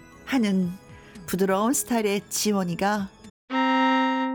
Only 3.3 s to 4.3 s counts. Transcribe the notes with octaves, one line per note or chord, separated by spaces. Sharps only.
C4 A#5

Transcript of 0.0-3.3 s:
하는 부드러운 스타일의 지원이가